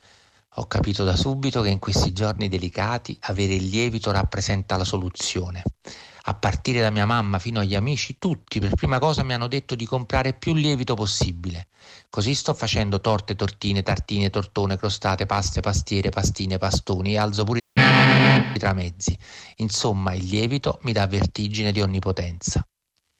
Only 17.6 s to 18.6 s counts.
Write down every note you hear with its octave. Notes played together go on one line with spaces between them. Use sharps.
C#2 C3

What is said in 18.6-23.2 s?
i tramezzi. Insomma, il lievito mi dà vertigine di onnipotenza.